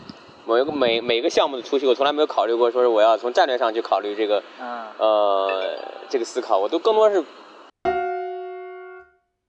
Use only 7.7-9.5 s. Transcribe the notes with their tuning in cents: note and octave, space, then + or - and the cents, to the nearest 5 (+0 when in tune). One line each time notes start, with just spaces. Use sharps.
F#4 +0 F5 +10